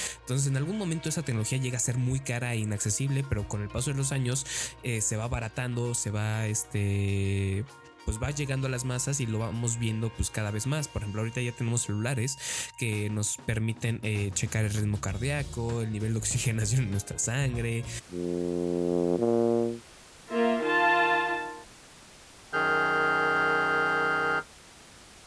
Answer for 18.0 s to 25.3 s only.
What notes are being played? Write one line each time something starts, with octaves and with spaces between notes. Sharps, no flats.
F2
A#2
A#3 F4 A#4 E5
D#3 F4 A5
F#2 D#3 G#4 F6 G6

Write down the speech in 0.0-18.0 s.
Entonces en algún momento esa tecnología llega a ser muy cara e inaccesible, pero con el paso de los años eh, se va abaratando, se va este pues va llegando a las masas y lo vamos viendo pues cada vez más. Por ejemplo, ahorita ya tenemos celulares que nos permiten eh, checar el ritmo cardíaco, el nivel de oxigenación en nuestra sangre,